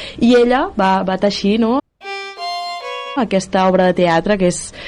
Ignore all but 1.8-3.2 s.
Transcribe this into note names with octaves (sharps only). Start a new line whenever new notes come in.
G4
F5 C6
B4 C#5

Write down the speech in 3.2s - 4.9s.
aquesta obra de teatre que és